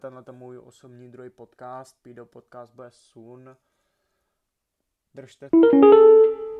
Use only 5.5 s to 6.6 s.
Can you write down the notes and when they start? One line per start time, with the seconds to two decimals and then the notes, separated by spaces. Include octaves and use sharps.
5.53 E4
5.63 A#4
5.73 C#4
5.83 G#4
5.92 A4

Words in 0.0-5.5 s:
tenhle můj osobní druhý podcast, Pido Podcast bude soon. Držte